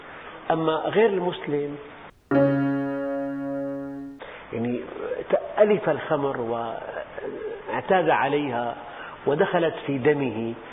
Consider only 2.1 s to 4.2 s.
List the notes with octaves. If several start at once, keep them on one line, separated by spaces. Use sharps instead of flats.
C#3 C#4